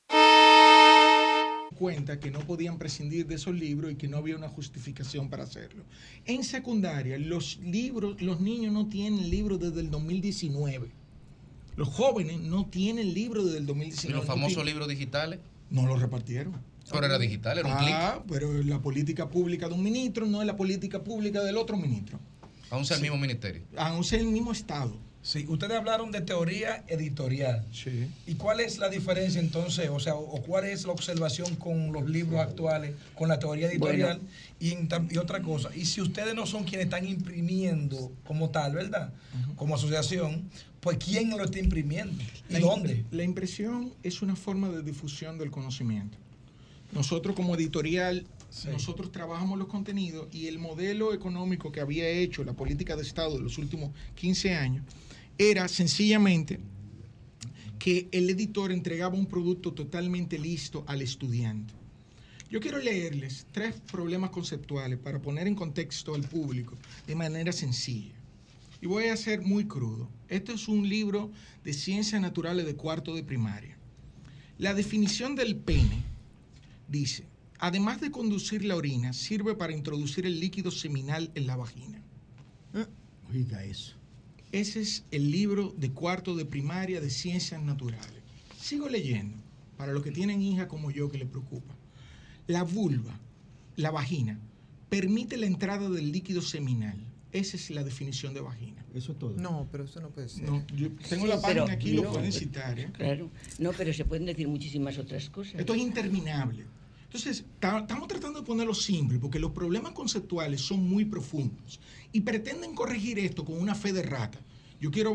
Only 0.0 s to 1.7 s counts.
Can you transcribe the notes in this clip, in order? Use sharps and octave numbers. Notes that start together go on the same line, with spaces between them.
D#4 A4